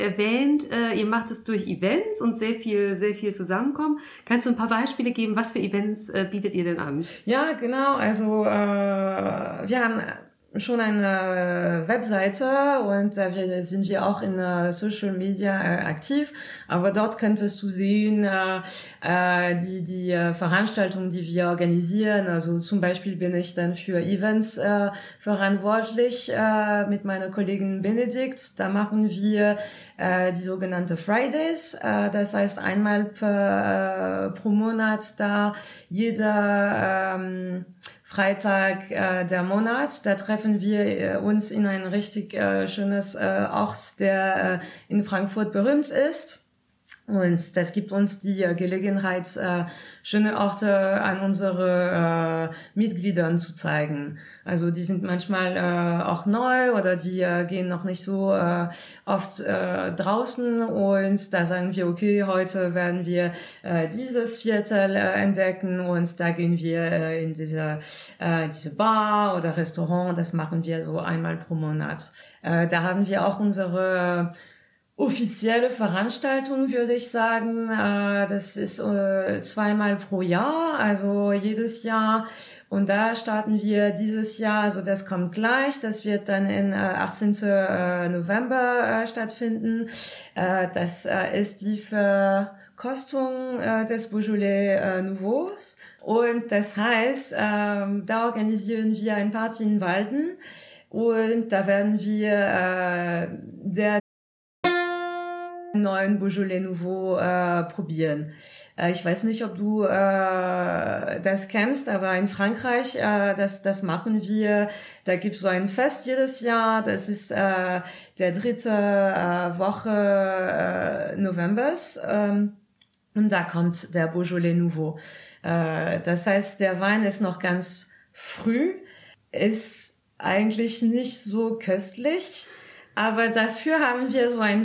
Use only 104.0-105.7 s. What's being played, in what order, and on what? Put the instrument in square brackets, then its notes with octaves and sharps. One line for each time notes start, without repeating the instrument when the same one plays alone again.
[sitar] F4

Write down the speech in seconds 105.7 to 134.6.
neuen Beaujolais Nouveau äh, probieren. Äh, ich weiß nicht, ob du äh, das kennst, aber in Frankreich, äh, das, das machen wir. Da gibt es so ein Fest jedes Jahr. Das ist äh, der dritte äh, Woche äh, Novembers. Ähm, und da kommt der Beaujolais Nouveau. Äh, das heißt, der Wein ist noch ganz früh, ist eigentlich nicht so köstlich aber dafür haben wir so ein